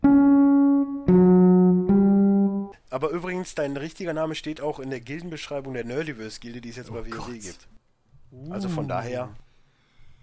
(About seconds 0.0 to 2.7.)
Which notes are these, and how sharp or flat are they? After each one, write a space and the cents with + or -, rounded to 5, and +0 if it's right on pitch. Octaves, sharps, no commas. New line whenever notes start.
C#4 +20
F#3 -25
G3 +20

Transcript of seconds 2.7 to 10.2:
Aber übrigens, dein richtiger Name steht auch in der Gildenbeschreibung der Nerdiverse-Gilde, die es jetzt bei WoW Gott. gibt. Also von daher,